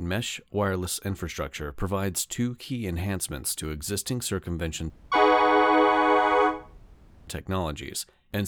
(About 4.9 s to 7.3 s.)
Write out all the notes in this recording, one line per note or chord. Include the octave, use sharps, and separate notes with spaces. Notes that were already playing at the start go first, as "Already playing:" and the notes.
D#4 G#4 B4 F#5 C#6